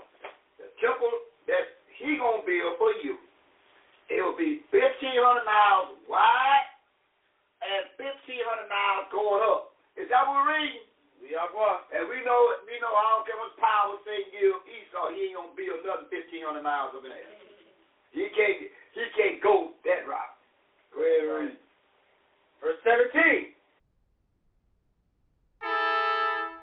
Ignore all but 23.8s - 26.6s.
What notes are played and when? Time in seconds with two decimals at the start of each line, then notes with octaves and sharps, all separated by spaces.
25.63 E4 G#4 A4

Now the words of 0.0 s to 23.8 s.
The temple that he gonna build for you. It will be fifteen hundred miles wide and fifteen hundred miles going up. Is that what we're reading? Yeah, boy. And we know we know I don't care much power Satan give Esau, he ain't gonna build another fifteen hundred miles up in there. He can't he can't go that route. Go ahead read. Verse 17.